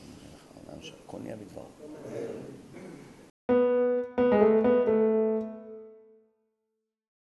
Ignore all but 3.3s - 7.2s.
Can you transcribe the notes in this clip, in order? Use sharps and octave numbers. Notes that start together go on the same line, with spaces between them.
B3
B3
G#3
A3
B3
A3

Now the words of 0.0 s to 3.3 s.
מלך העולם שהכל נהיה בדברו.